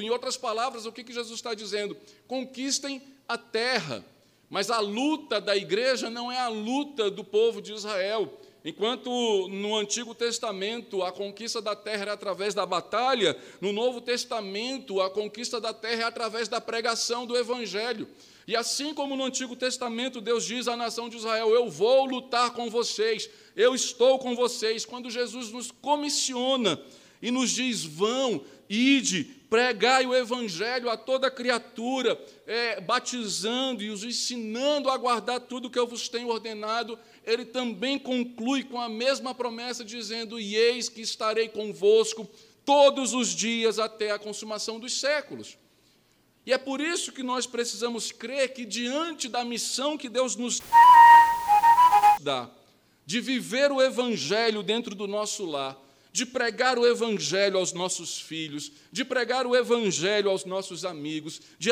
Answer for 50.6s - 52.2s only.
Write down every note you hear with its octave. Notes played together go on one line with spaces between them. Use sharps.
A#5
B5
A#5
G#5
A#5
B5
G#5
G#5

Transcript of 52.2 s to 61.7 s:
dá, de viver o Evangelho dentro do nosso lar, de pregar o Evangelho aos nossos filhos, de pregar o Evangelho aos nossos amigos, de